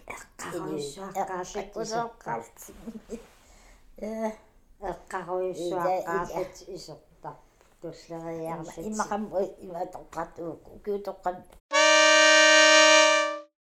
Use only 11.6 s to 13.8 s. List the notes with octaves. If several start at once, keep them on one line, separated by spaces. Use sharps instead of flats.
D#4 D5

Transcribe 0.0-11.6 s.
Eqqaruissuaqqaarlit Э эққаруйуссуаққаарлит исерта туслериарсит иммақам иматоққатуу куутоққан